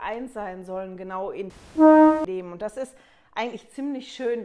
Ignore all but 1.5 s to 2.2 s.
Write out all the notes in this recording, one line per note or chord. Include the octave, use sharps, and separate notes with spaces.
D#4